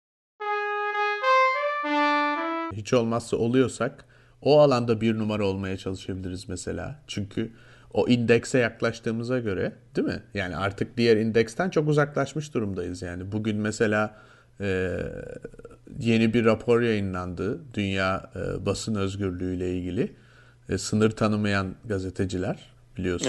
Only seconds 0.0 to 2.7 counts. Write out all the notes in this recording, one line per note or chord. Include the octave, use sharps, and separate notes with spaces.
G#4
G#4
C5
D5
D4
E4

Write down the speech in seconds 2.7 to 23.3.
Hiç olmazsa oluyorsak o alanda bir numara olmaya çalışabiliriz mesela. Çünkü o indekse yaklaştığımıza göre değil mi? Yani artık diğer indeksten çok uzaklaşmış durumdayız yani. Bugün mesela e, yeni bir rapor yayınlandı dünya e, basın özgürlüğü ile ilgili. E, sınır tanımayan gazeteciler biliyorsun.